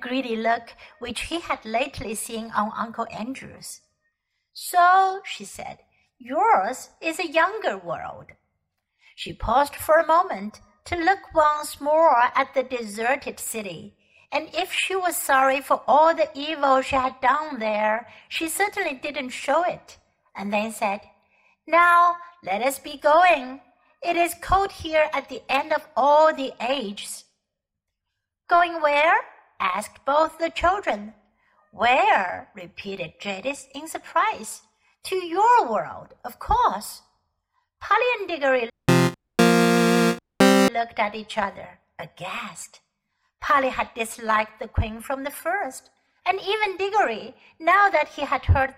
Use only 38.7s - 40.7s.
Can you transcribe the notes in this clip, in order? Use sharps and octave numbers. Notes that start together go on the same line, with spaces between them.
C3 F3
F3 A#3
G3 C4